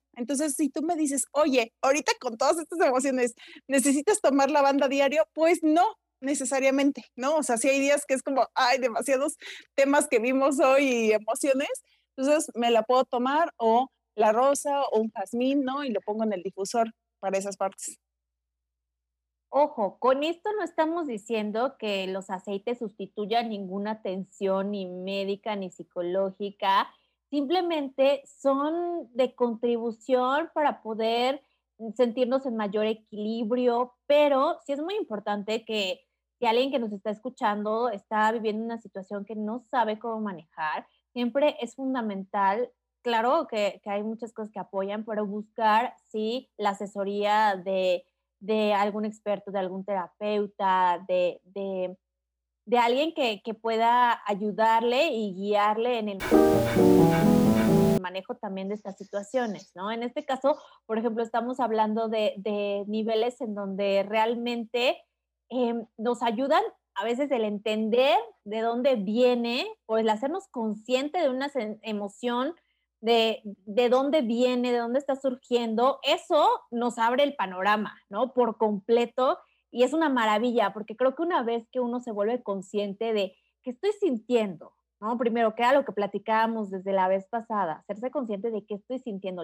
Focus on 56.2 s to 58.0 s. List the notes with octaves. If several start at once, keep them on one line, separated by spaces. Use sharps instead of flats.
A#3 D#4 G4
A#2
F#3 A#3 D4
E3
G#3 B3
A2
E3 G3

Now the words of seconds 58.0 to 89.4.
manejo también de estas situaciones, ¿no? En este caso, por ejemplo, estamos hablando de, niveles en donde realmente em, nos ayudan a veces el entender de dónde viene o el hacernos consciente de una emoción, de, de dónde viene, de dónde está surgiendo, eso nos abre el panorama, ¿no? Por completo. Y es una maravilla, porque creo que una vez que uno se vuelve consciente de qué estoy sintiendo, ¿no? Primero, que era lo que platicábamos desde la vez pasada, hacerse consciente de qué estoy sintiendo.